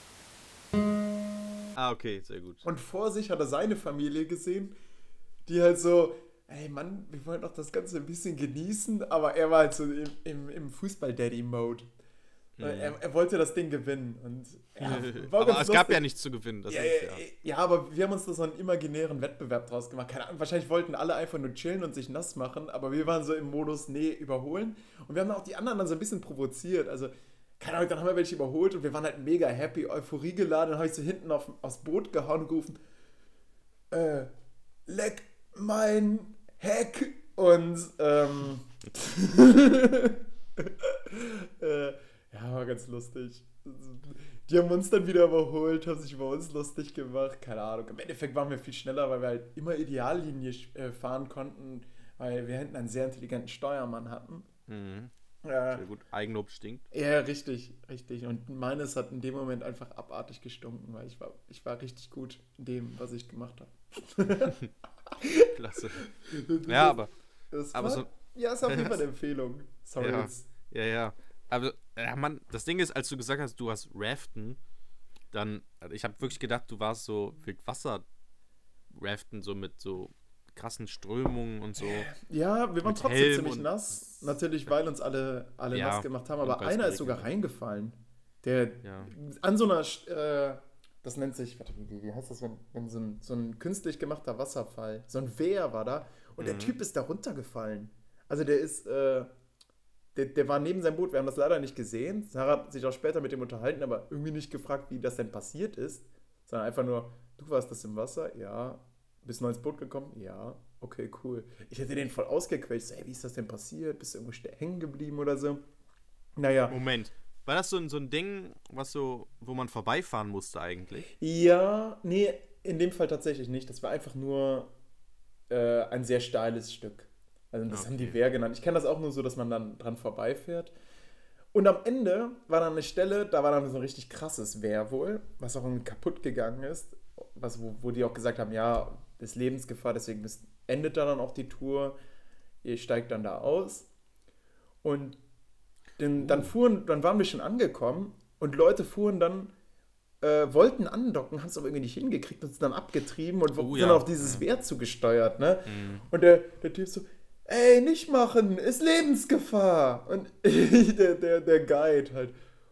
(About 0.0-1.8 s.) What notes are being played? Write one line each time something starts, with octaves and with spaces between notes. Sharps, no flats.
G#3